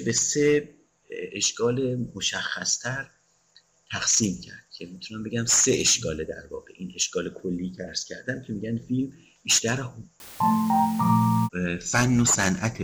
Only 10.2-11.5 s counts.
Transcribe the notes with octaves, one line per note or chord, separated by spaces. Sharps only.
A2 F3 A3 A5 C6
G5 A#5
A#2 F3 A3 A#5 D6